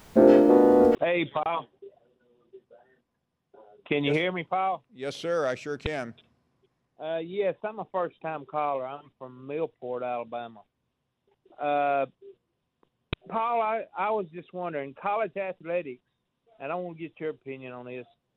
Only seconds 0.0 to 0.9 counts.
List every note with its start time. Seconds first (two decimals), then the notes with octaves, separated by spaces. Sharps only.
0.15 C3 A3 D4 F4 A#4
0.48 B2
0.80 A#3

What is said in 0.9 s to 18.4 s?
Hey, Paul. Can you hear me, Paul? Yes, sir. I sure can. Uh, yes, I'm a first time caller. I'm from Millport, Alabama. Uh, Paul, I, I was just wondering, college athletics, and I want to get your opinion on this,